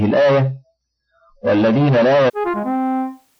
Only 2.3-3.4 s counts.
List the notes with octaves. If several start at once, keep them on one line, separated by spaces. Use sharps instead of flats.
G#4
F4
G#3
C4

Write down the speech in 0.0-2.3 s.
الآية؟ والذين لا